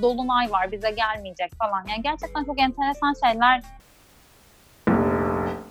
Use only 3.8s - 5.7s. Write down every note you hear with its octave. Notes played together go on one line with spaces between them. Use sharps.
F1 A#1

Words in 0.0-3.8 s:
Dolunay var bize gelmeyecek falan. Yani gerçekten çok enteresan şeyler